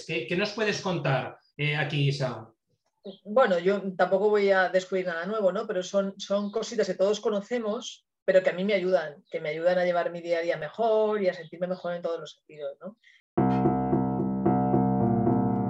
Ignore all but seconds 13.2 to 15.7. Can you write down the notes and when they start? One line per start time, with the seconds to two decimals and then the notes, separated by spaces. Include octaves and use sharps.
13.38 C2
13.65 C2
13.92 C2
14.19 C2
14.46 C2
14.73 C2
15.00 A#2
15.26 C2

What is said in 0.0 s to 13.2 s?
¿Qué, nos puedes contar aquí, Isa? Bueno, yo tampoco voy a descubrir nada nuevo, ¿no? Pero son, son cositas que todos conocemos, pero que a mí me ayudan, que me ayudan a llevar mi día a día mejor y a sentirme mejor en todos los sentidos, ¿no?